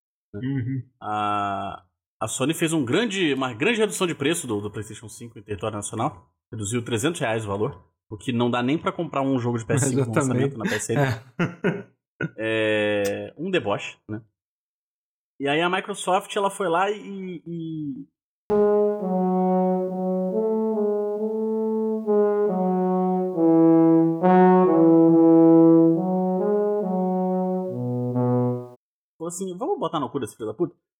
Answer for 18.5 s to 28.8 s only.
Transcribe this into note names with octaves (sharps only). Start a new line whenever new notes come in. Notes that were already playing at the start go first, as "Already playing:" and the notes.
Already playing: G#3
F#3
F#3
A3
G#3
A3
G#3
F#3
E3
F#3
E3
E3
F#3
G#3
F#3
B2
B2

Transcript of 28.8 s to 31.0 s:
falou assim: vamos botar no cu desse filho da puta.